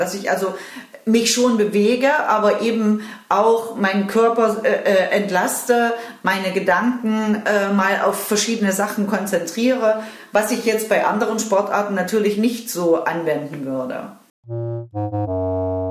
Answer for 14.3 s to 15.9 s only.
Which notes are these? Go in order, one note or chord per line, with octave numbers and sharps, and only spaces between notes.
A#2
G#2
G#2
F#2